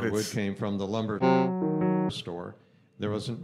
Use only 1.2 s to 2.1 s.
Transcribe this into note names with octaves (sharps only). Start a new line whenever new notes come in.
C3 F#3
D#3
F#3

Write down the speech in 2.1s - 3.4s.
store. There wasn't